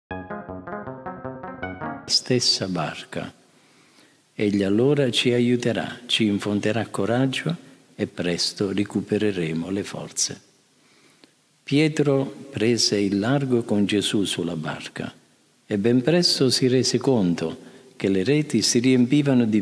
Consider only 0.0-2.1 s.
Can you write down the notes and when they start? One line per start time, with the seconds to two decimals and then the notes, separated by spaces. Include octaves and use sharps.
0.11 F#2 G#5
0.30 F3 G#3
0.49 F#2
0.67 F3
0.72 G#3
0.87 C3
1.06 F#3 C4
1.25 C3
1.43 F#3 C4
1.62 F#2 F#5
1.81 D#3 A#3 C#4